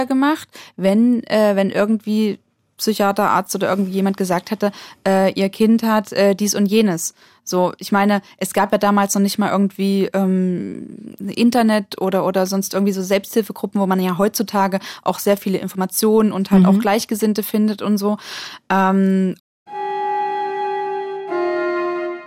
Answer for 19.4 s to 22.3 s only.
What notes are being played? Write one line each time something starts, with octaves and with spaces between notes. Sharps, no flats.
G4 G#5
F4 D#5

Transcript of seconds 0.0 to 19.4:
gemacht, wenn äh, wenn irgendwie Psychiater, Arzt oder irgendwie jemand gesagt hätte, äh, ihr Kind hat äh, dies und jenes. So, ich meine, es gab ja damals noch nicht mal irgendwie ähm, Internet oder oder sonst irgendwie so Selbsthilfegruppen, wo man ja heutzutage auch sehr viele Informationen und halt mhm. auch Gleichgesinnte findet und so. Ähm,